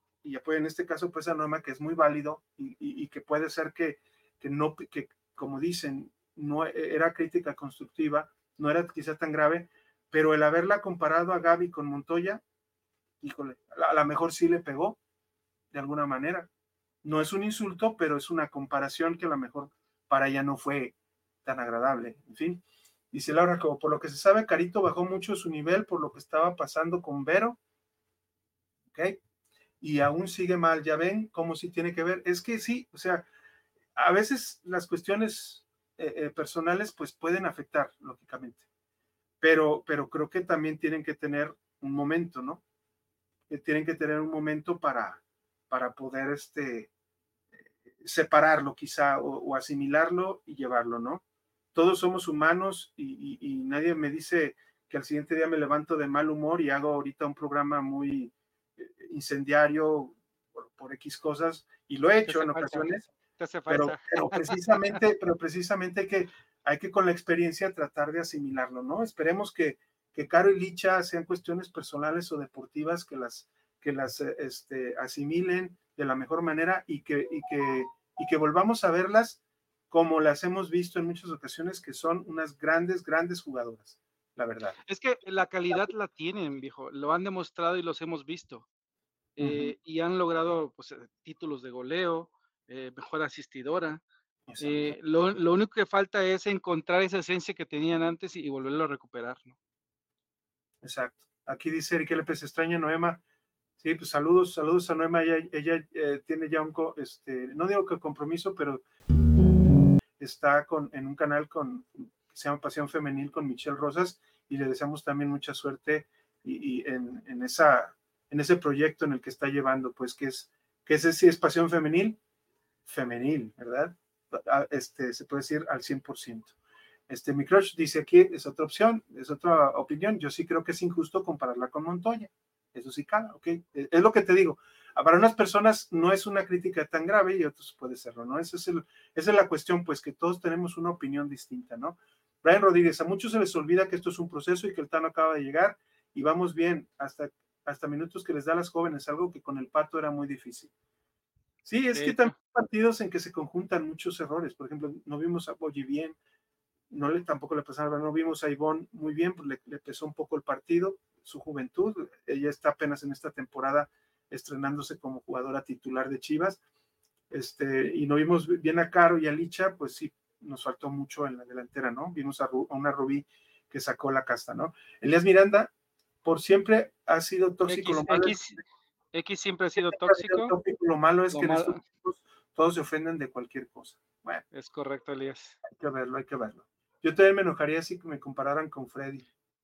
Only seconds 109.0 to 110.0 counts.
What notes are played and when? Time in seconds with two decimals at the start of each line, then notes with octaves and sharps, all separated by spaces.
109.09 D#2
109.37 F#3
109.65 C#3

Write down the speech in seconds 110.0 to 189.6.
está con, en un canal con, que se llama Pasión Femenil con Michelle Rosas y le deseamos también mucha suerte y, en, en, esa, en ese proyecto en el que está llevando, pues que es, que ese sí es Pasión Femenil, femenil, ¿verdad? Este, se puede decir al 100%. Este, mi crush dice aquí, es otra opción, es otra opinión. Yo sí creo que es injusto compararla con Montoya eso sí cala, ¿ok? E, es lo que te digo. Para unas personas no es una crítica tan grave y otros puede serlo, ¿no? Esa es, esa es la cuestión, pues que todos tenemos una opinión distinta, ¿no? Brian Rodríguez, a muchos se les olvida que esto es un proceso y que el Tano acaba de llegar y vamos bien hasta, hasta minutos que les da a las jóvenes, algo que con el Pato era muy difícil. Sí, es que también partidos en que se conjuntan muchos errores. Por ejemplo, no vimos a Boyi bien, no le tampoco le pasaba, no vimos a Ivonne muy bien, pues le, le pesó un poco el partido su juventud. Ella está apenas en esta temporada estrenándose como jugadora titular de Chivas. Este, y no vimos bien a Caro y a Licha, pues sí, nos faltó mucho en la delantera, ¿no? Vimos a, una Rubí que sacó la casta, ¿no? Elías Miranda, por siempre ha sido tóxico. X, lo malo X, siempre ha sido tóxico. Lo malo es que en estos tiempos todos se ofenden de cualquier cosa. Bueno. Es correcto, Elías. Hay que verlo, hay que verlo. Yo también me enojaría si me compararan con Freddy.